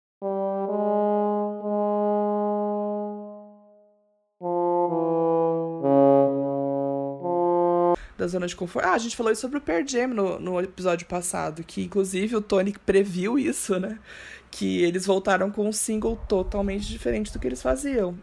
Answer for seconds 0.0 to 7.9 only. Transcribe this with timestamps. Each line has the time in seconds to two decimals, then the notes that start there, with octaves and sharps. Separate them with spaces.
0.22 G3
0.69 G#3
1.62 G#3
4.43 F3
4.89 E3
5.82 C#3
6.29 C#3
7.23 F3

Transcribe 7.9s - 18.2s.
da zona de conforto. Ah, a gente falou isso sobre o Pearl Jam no, no episódio passado, que inclusive o Tony previu isso, né? que eles voltaram com um single totalmente diferente do que eles faziam.